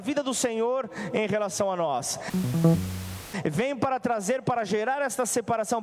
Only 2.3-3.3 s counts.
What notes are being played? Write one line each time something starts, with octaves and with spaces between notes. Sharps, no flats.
F#3
B2
E3
E3
F#2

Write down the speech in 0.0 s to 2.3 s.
vida do Senhor em relação a nós.